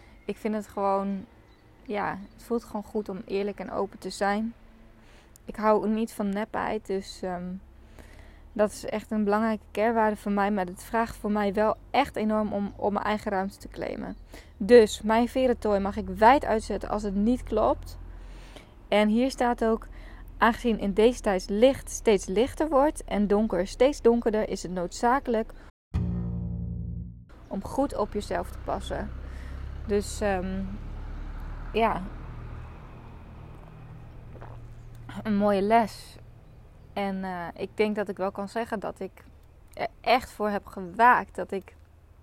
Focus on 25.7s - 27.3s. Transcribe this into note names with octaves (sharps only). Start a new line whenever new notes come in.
A#1 E2